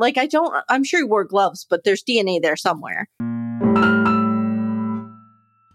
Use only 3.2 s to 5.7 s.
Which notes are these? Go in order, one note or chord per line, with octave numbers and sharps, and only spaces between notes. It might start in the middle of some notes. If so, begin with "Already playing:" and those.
Already playing: A#2
A2 G3
E6
F6
E6